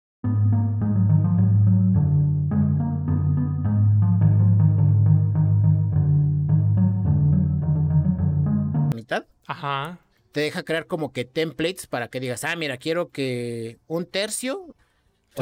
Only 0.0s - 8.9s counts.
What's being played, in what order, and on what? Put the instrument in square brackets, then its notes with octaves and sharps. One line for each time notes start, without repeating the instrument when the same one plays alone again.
[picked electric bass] G#2 B3
A#3
G#2 G#3
F#3
D#3
F3
G#2 F#3
F#3
F#2 D3
F#2 D3 G#3
A#3
F#2 D3 B3
B3
G#2 G#3
F3
G#2 D#3
F3
D#3
G#2 D3
D#3
G#2 D#3
D#3
F#2 D#3
D3
G#2 D#3
F#3
F2 D3 G#3
F#3
F2 D3 D#3
D3
D#3
F#3
F#2 D3 F#3
G#3
D3 A#3